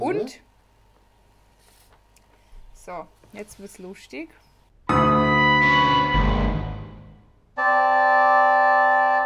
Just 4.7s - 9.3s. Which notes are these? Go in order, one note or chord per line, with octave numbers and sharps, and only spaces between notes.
D2 A3 B4 B5 D#6
B3 C#4
G1 D#2 G#2
C4 D5 A5